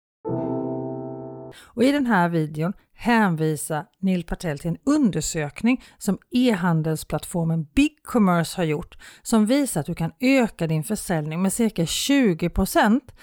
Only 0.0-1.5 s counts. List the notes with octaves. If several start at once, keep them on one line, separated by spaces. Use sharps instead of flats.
C3 E3 B3 E4 A4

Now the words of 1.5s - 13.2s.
Och i den här videon hänvisar Neil Patel till en undersökning som e-handelsplattformen BigCommerce har gjort som visar att du kan öka din försäljning med cirka 20%